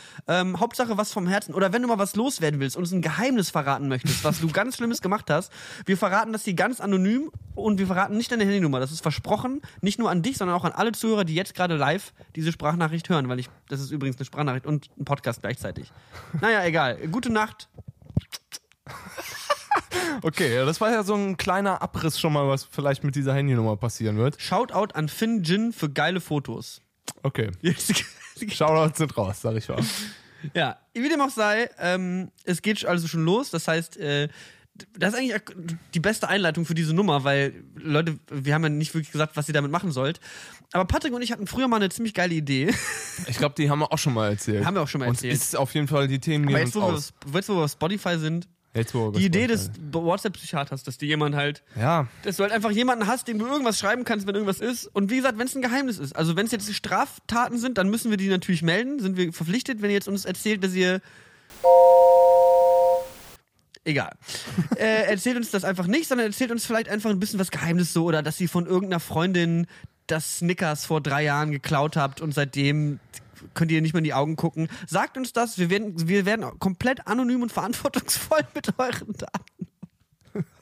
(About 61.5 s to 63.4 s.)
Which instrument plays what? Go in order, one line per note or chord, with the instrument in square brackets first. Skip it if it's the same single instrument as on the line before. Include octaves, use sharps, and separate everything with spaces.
[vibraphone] C5 F5 A#5